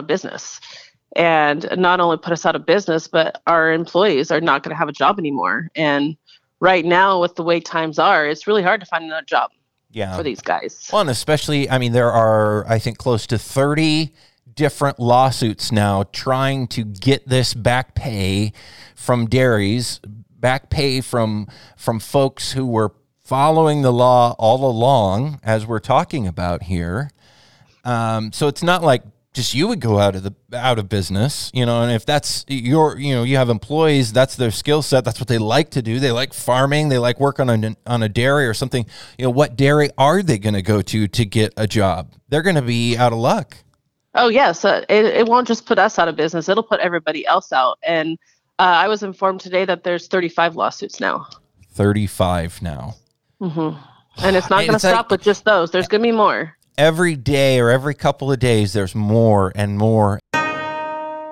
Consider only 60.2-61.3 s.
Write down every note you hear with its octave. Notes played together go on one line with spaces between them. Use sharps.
D#4